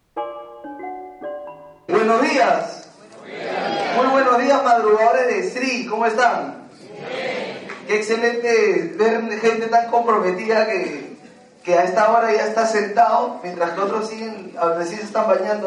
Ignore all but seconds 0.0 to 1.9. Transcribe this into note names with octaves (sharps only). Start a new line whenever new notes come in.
F4 A#4 D5 G#5 C6 D6
D4 C#5
F#4 F#5
C#4 G#4 D5 C6
B5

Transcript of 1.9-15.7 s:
Buenos días. Muy buenos días madrugadores de Sri, ¿cómo están? Qué excelente ver gente tan comprometida que que a esta hora ya está sentado, mientras que otros siguen, recién se están bañando